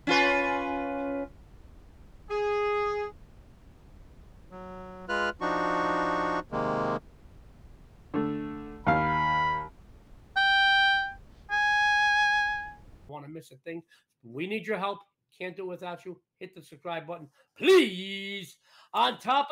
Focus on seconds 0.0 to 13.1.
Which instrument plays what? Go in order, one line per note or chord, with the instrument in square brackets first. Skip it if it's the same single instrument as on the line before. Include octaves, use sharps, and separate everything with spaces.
[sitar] C#4 F4 B4
[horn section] G#4
[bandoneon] F#3
G#3 F4 B4 F6 F#6
F3 D4 D#4 F#4 C#6
C3 D#3 G#3 A#3
[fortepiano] D3 A3
[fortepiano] D#2 F5 [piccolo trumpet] B5
[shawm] G5
G#5